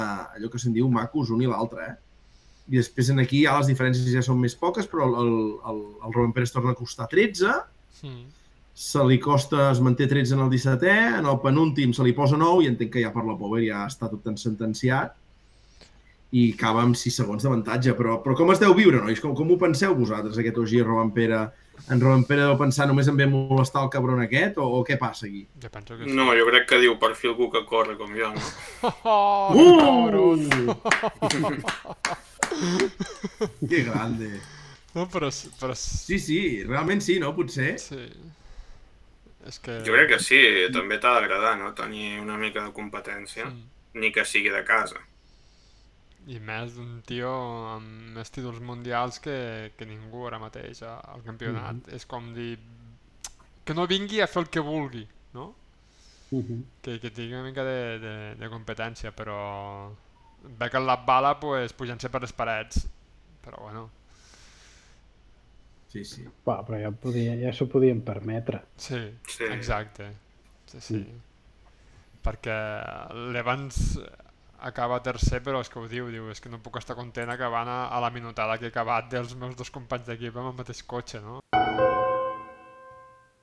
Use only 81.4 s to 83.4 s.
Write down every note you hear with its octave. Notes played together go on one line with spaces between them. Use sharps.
F#5
C5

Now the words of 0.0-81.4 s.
allò que se'n diu macos un i l'altre, eh? I després en aquí ja les diferències ja són més poques, però el, el, el, el Robin Pérez torna a costar 13, Mm. Se li costa, es manté 13 en el 17è, en el penúltim se li posa 9 i entenc que ja per la Power ja està tot tan sentenciat i acaba amb 6 segons d'avantatge. Però, però com es deu viure, nois? Com, com ho penseu vosaltres, aquest OG Robin Pere? En Robin Pere deu pensar només en ve molestar el cabron aquest o, o què passa aquí? Jo penso que sí. No, jo crec que diu per fi algú que corre com jo, no? Oh, Uh! Que grande! No, però, però Sí, sí, realment sí, no? Potser. sí. És que... Jo crec que sí, també t'ha d'agradar, no? Tenir una mica de competència, Mm. ni que sigui de casa. I més d'un tio amb més títols mundials que, que ningú ara mateix al campionat. Mm-hmm. És com dir... Que no vingui a fer el que vulgui, no? Mhm. Que, que tingui una mica de, de, de competència, però... Ve que la bala, pues, pujant-se per les parets. Però bueno, Sí, sí. Va, però ja, podia, ja s'ho podien permetre. sí, Sí. exacte. Sí, sí. Perquè l'Evans acaba tercer, però és que ho diu, diu, és que no puc estar content acabant a, a la minutada que he acabat dels meus dos companys d'equip amb el mateix cotxe, no?